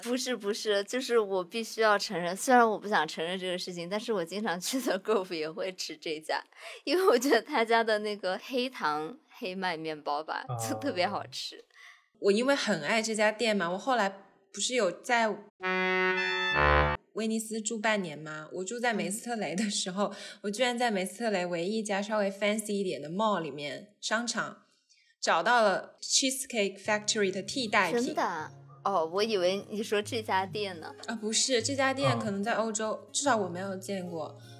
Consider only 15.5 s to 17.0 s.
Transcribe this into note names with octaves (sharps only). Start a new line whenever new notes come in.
F#3
A5
D2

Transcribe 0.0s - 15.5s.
不是不是，就是我必须要承认，虽然我不想承认这个事情，但是我经常去的 Grove 也会吃这家，因为我觉得他家的那个黑糖黑麦面包吧，就特别好吃。我因为很爱这家店嘛，我后来不是有在